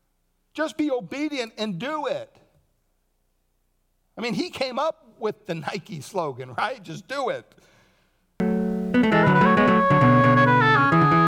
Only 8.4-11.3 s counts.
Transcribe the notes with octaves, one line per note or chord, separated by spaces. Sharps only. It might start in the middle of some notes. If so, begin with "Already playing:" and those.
Already playing: F#3 A3
B3
A3
E3 G#3 A4
B4
D3 F#3
B4
F#3 A3 C#5
G#3 B3 C#5
F#3 A3
D3 F#3
B2 D3
B2 D3
C#5
B4
A4
C#4
E3 G#4
D3
E3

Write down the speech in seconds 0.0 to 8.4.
Just be obedient and do it. I mean, He came up with the Nike slogan, right? Just do it.